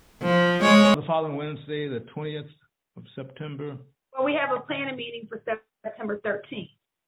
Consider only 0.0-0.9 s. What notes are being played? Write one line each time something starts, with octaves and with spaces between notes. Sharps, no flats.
F3
G#3 C#5